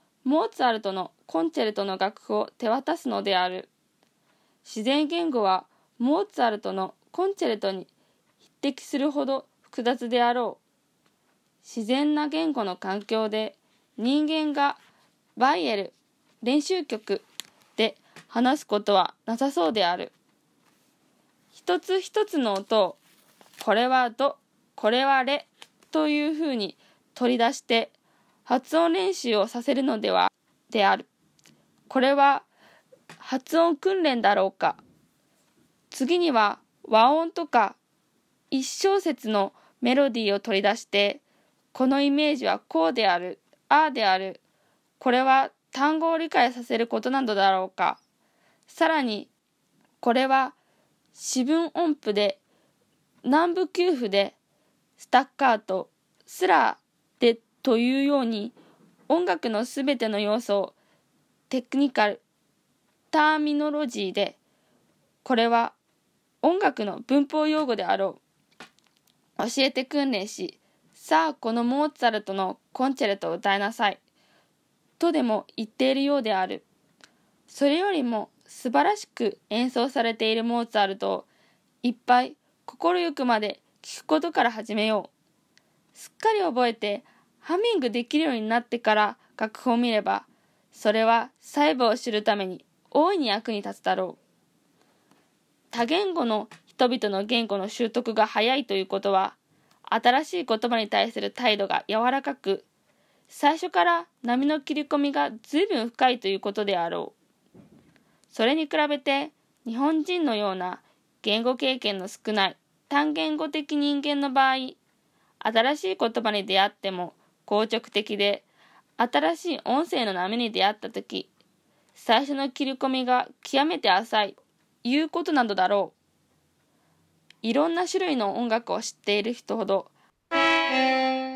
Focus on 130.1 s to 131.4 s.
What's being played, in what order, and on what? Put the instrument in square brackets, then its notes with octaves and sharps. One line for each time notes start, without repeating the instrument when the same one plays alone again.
[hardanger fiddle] C#4 [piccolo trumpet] E4
[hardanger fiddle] C4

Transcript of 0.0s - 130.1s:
モーツァルトのコンチェルトの楽譜を手渡すのである。自然言語はモーツァルトのコンチェルトに匹敵するほど複雑であろう。自然な言語の環境で人間がバイエル、練習曲で話すことはなさそうである。一つ一つの音を、これはド、これはレというふうに取り出して発音練習をさせるのでは、である。これは発音訓練だろうか。次には和音とか一小節のメロディーを取り出して、このイメージはこうである、ああである。これは単語を理解させることなどだろうか。さらに、これは四分音符で、南部給付で、スタッカート、スラーでというように、音楽のすべての要素をテクニカル、ターミノロジーで、これは音楽の文法用語であろう。教えて訓練し、さあこのモーツァルトのコンチェルトを歌いなさい。とでも言っているようである。それよりも素晴らしく演奏されているモーツァルトをいっぱい心ゆくまで聞くことから始めよう。すっかり覚えてハミングできるようになってから楽譜を見れば、それは細部を知るために大いに役に立つだろう。多言語の人々の言語の習得が早いということは、新しい言葉に対する態度が柔らかく、最初から波の切り込みが随分深いということであろう。それに比べて、日本人のような言語経験の少ない単言語的人間の場合、新しい言葉に出会っても硬直的で、新しい音声の波に出会った時、最初の切り込みが極めて浅い、いうことなどだろう。いろんな種類の音楽を知っている人ほど